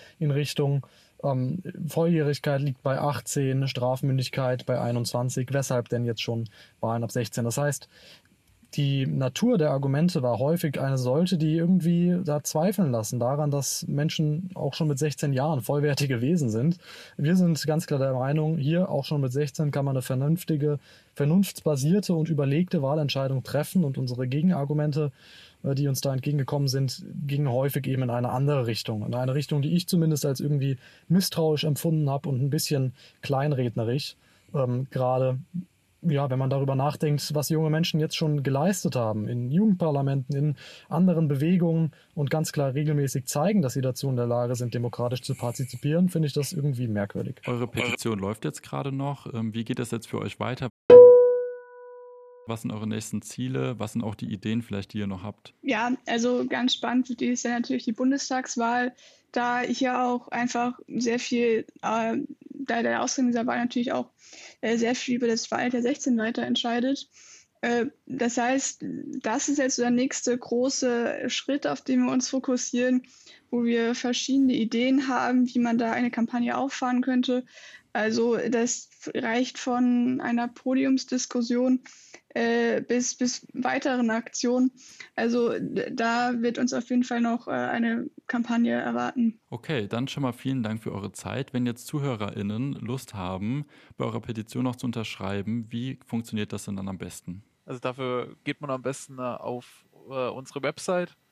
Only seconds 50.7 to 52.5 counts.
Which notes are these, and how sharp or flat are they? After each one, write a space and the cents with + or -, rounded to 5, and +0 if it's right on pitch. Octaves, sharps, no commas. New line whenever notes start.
B4 -10